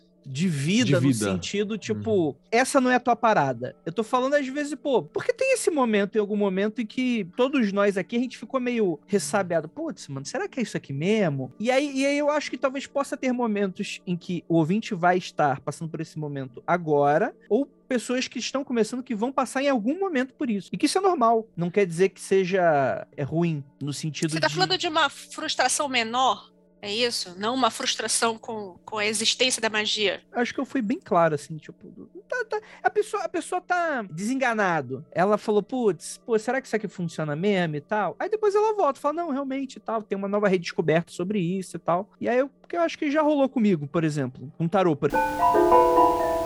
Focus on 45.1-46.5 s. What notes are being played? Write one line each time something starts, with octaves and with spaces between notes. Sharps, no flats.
D4 C5 A5
F5 A#5 B5
D#4 F4 G#4 C5 C#5 E5
B4 C5 E5 G5 A5 B5
D#4 E4 F5 G#5 B5
D#5 E5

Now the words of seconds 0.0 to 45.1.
de vida, De no vida. sentido, tipo, essa não é a tua parada. Eu tô falando às vezes, pô, porque tem esse momento, em algum momento, em que todos nós aqui, a gente ficou meio ressabiado. Putz, mano, será que é isso aqui mesmo? E aí, e aí eu acho que talvez possa ter momentos em que o ouvinte vai estar passando por esse momento agora, ou pessoas que estão começando que vão passar em algum momento por isso. E que isso é normal. Não quer dizer que seja é ruim, no sentido Você tá de... falando de uma frustração menor? É isso? Não uma frustração com, com a existência da magia. acho que eu fui bem claro, assim, tipo, tá- tá- a, pessoa, a pessoa tá desenganado. Ela falou, putz, pô, será que isso aqui funciona mesmo e tal? Aí depois ela volta, fala, não, realmente e tal, tem uma nova redescoberta sobre isso e tal. E aí eu, porque eu acho que já rolou comigo, por exemplo, com tarô, por